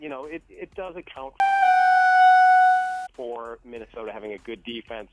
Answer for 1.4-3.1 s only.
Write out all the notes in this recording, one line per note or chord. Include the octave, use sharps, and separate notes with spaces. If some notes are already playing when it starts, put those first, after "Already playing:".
Already playing: G5
F#5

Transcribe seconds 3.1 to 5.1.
for Minnesota having a good defense.